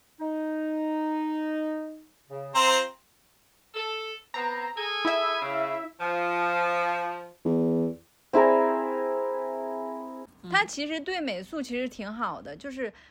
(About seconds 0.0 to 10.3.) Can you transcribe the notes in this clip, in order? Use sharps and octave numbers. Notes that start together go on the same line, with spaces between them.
D#4
C#3
C4 F4 C5 A#5 C6
A4
B3 C4 A#5
G#4 A4 G#5
E4 E5
C#3
F3
E2
C4 E4 G#4 A#4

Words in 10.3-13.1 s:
他其实对美素其实挺好的，就是